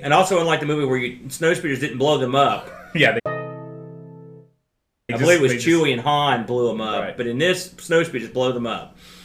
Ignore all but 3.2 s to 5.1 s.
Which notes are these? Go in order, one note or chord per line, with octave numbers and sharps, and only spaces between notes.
C3 E3 A4 D#5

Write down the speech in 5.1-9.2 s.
I just, believe it was just- Chewie and Han blew them up. Right. But in this, snow speeders blow them up.